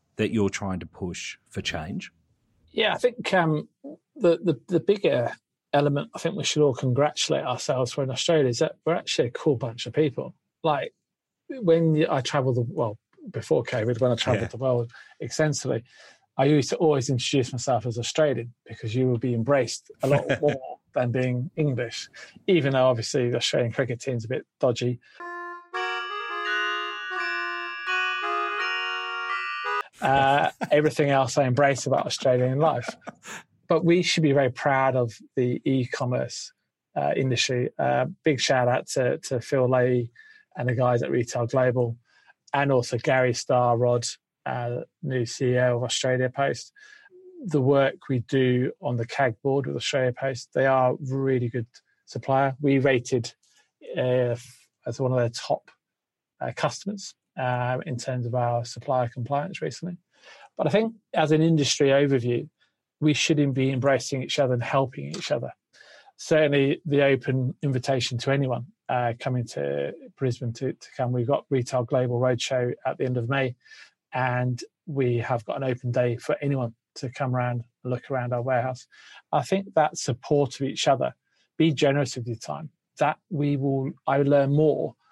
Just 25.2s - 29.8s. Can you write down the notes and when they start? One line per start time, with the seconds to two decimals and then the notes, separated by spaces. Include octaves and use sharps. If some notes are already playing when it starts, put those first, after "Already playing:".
Already playing: F4
25.73 F#4 A#4 D6 G#6 D7 F#7
26.10 G#4
26.19 A#4
26.29 F4 G#4
26.45 F#6 A#6 F7
27.11 F#4
27.16 F4 D6 G#6 D7
27.87 F#4 D6 F#6 A#6 D#7 F#7
28.22 F4 G#4
28.49 G#4
28.57 F#4 A#4 F6 A#6 D7 F7
29.29 D6 F6 B6
29.65 G#4 B4